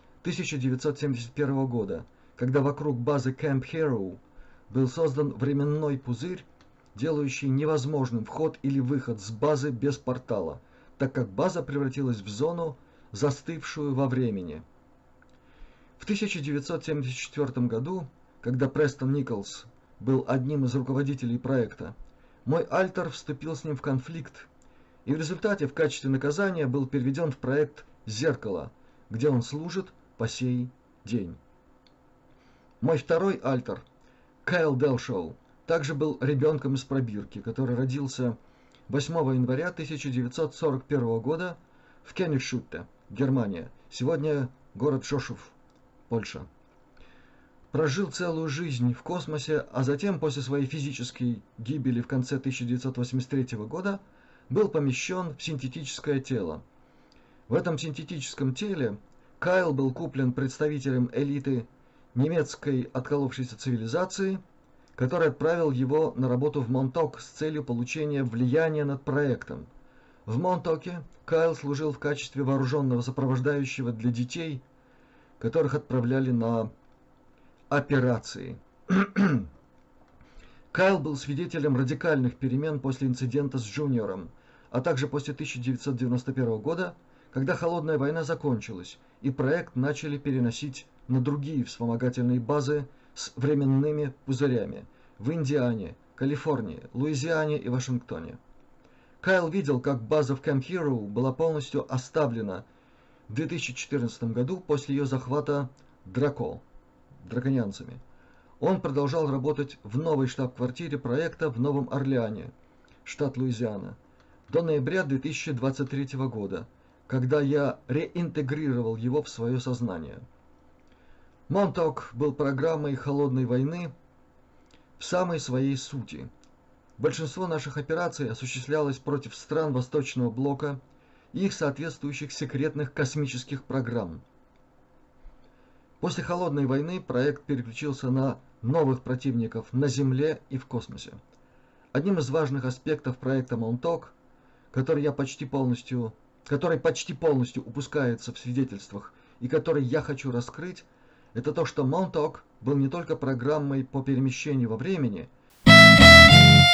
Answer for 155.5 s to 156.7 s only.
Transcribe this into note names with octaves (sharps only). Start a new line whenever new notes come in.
A2 E3 G#3 C4 E5
E2 B2 G#3 C#4 E5
F#2 C#3 E3 G#3 F5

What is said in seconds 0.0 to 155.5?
1971 года, когда вокруг базы Camp Hero был создан временной пузырь, делающий невозможным вход или выход с базы без портала, так как база превратилась в зону, застывшую во времени. В 1974 году, когда Престон Николс был одним из руководителей проекта, мой альтер вступил с ним в конфликт, и в результате в качестве наказания был переведен в проект «Зеркало», где он служит по сей день. Мой второй альтер– Кайл Делшоу также был ребенком из пробирки, который родился 8 января 1941 года в Кенигшутте, Германия. Сегодня город Шошев, Польша. Прожил целую жизнь в космосе, а затем после своей физической гибели в конце 1983 года был помещен в синтетическое тело. В этом синтетическом теле Кайл был куплен представителем элиты немецкой отколовшейся цивилизации, который отправил его на работу в Монток с целью получения влияния над проектом. В Монтоке Кайл служил в качестве вооруженного сопровождающего для детей, которых отправляли на операции. Кайл был свидетелем радикальных перемен после инцидента с Джуниором, а также после 1991 года, когда холодная война закончилась и проект начали переносить на другие вспомогательные базы с временными пузырями в Индиане, Калифорнии, Луизиане и Вашингтоне. Кайл видел, как база в Camp Hero была полностью оставлена в 2014 году после ее захвата Драко, драконянцами. Он продолжал работать в новой штаб-квартире проекта в Новом Орлеане, штат Луизиана, до ноября 2023 года, когда я реинтегрировал его в свое сознание. Монток был программой холодной войны в самой своей сути. Большинство наших операций осуществлялось против стран Восточного блока и их соответствующих секретных космических программ. После холодной войны проект переключился на новых противников на Земле и в космосе. Одним из важных аспектов проекта Монток, который я почти полностью, который почти полностью упускается в свидетельствах и который я хочу раскрыть, это то, что Монток был не только программой по перемещению во времени,